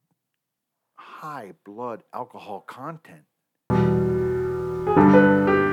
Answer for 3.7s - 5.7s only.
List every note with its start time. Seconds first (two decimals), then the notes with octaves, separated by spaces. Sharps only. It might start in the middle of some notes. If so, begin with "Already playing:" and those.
Already playing: E2 B2 G3
4.87 G#4
4.96 G2 D3 G3 A4
5.13 B4
5.47 G4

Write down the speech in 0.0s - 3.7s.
high blood alcohol content.